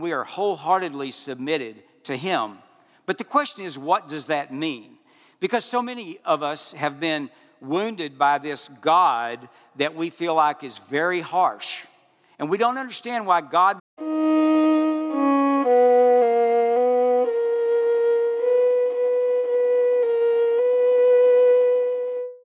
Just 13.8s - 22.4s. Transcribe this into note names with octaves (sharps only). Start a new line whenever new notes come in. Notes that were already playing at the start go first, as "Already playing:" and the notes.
D#4
C#4
B3
A#3
B3
A#4
B4
B4
B4
A#4
B4